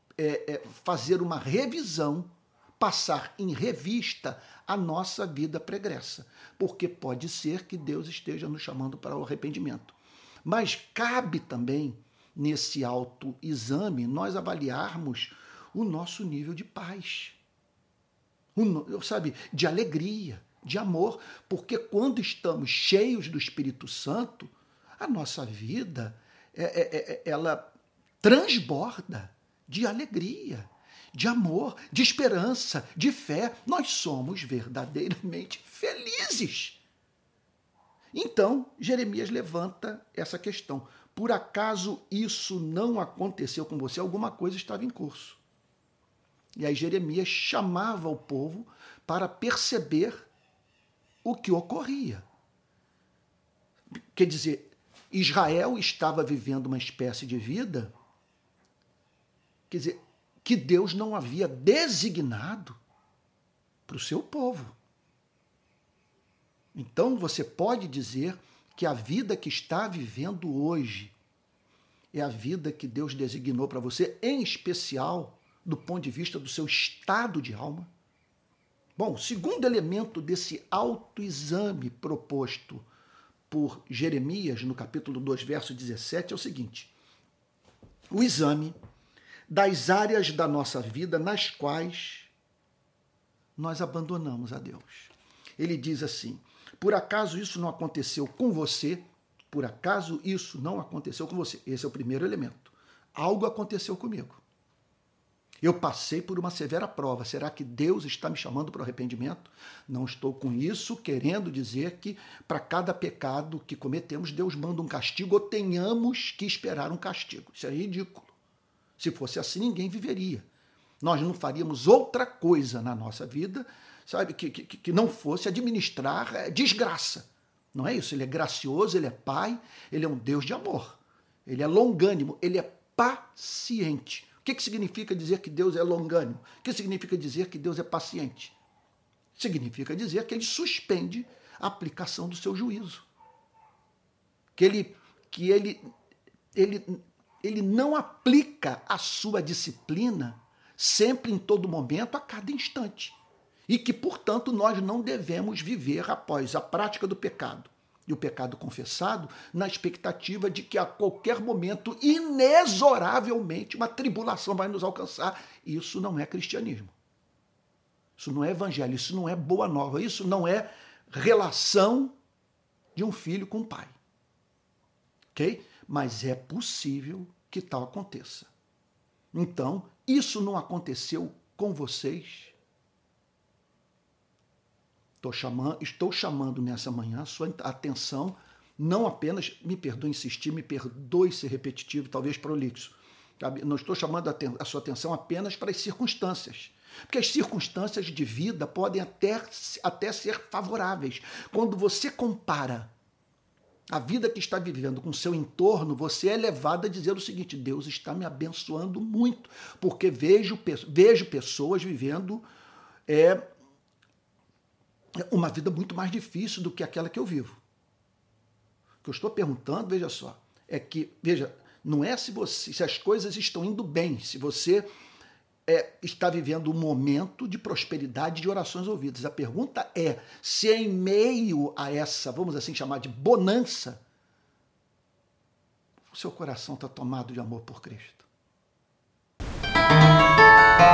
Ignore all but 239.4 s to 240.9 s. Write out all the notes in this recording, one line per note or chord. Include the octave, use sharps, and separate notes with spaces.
G5
E4
D#3
E4
C#5
A4
F#5
F3